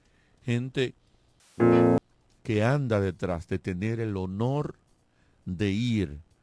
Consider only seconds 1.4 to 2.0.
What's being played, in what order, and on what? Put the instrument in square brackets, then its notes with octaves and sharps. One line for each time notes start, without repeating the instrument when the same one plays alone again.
[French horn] F2 [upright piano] A#2